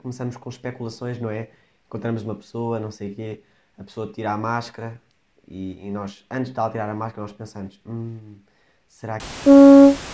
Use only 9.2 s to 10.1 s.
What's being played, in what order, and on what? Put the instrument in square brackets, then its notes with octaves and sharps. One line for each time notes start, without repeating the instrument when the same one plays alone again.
[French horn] C#4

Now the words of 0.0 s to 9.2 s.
começamos com especulações, não é? Encontramos uma pessoa, não sei o quê, a pessoa tira a máscara e, e nós, antes de ela tirar a máscara, nós pensamos: hum, será